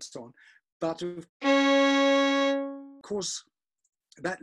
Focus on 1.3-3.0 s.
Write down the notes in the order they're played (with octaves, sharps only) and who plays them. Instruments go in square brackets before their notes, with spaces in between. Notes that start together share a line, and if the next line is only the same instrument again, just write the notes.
[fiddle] C#4 C#5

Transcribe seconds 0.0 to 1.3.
so on. But of